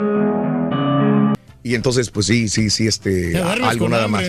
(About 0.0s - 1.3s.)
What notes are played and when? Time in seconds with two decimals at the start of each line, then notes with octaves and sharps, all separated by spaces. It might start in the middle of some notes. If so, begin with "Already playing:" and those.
Already playing: G#3 C#5
0.16 E2
0.44 E2
0.71 C#3 D5
1.00 G#3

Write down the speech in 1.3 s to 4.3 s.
Y entonces, pues sí, sí, sí, este, ¿Te duermes algo nada hambre, más.